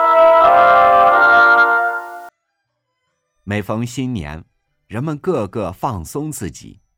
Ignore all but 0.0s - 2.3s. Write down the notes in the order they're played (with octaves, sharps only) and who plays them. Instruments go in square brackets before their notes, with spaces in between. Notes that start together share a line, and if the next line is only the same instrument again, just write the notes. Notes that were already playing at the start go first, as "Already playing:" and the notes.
Already playing: [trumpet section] E4 A#4 E5
C4 G4 D5 F5
D4 F4 A#4 F5